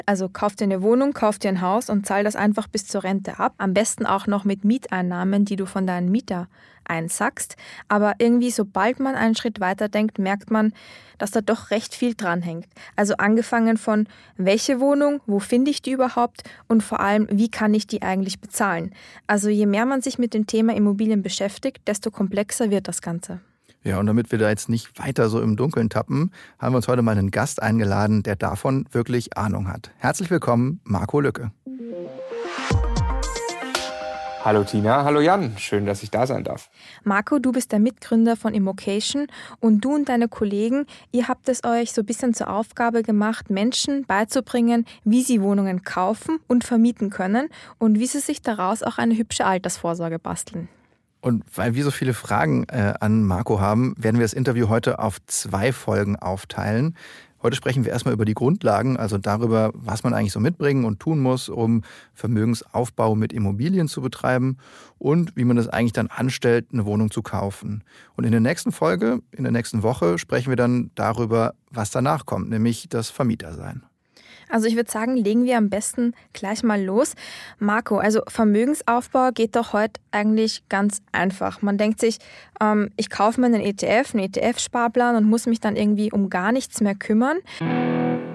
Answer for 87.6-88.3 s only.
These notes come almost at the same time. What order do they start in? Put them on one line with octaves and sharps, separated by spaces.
E3 B2 B3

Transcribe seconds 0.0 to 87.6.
Also kauf dir eine Wohnung, kauf dir ein Haus und zahl das einfach bis zur Rente ab. Am besten auch noch mit Mieteinnahmen, die du von deinen Mieter einsackst. Aber irgendwie, sobald man einen Schritt weiter denkt, merkt man, dass da doch recht viel dranhängt. Also angefangen von, welche Wohnung, wo finde ich die überhaupt und vor allem, wie kann ich die eigentlich bezahlen. Also je mehr man sich mit dem Thema Immobilien beschäftigt, desto komplexer wird das Ganze. Ja, und damit wir da jetzt nicht weiter so im Dunkeln tappen, haben wir uns heute mal einen Gast eingeladen, der davon wirklich Ahnung hat. Herzlich willkommen, Marco Lücke. Hallo Tina, hallo Jan, schön, dass ich da sein darf. Marco, du bist der Mitgründer von Immocation und du und deine Kollegen, ihr habt es euch so ein bisschen zur Aufgabe gemacht, Menschen beizubringen, wie sie Wohnungen kaufen und vermieten können und wie sie sich daraus auch eine hübsche Altersvorsorge basteln. Und weil wir so viele Fragen äh, an Marco haben, werden wir das Interview heute auf zwei Folgen aufteilen. Heute sprechen wir erstmal über die Grundlagen, also darüber, was man eigentlich so mitbringen und tun muss, um Vermögensaufbau mit Immobilien zu betreiben und wie man es eigentlich dann anstellt, eine Wohnung zu kaufen. Und in der nächsten Folge, in der nächsten Woche, sprechen wir dann darüber, was danach kommt, nämlich das Vermietersein. Also ich würde sagen, legen wir am besten gleich mal los. Marco, also Vermögensaufbau geht doch heute eigentlich ganz einfach. Man denkt sich, ähm, ich kaufe mir einen ETF, einen ETF-Sparplan und muss mich dann irgendwie um gar nichts mehr kümmern.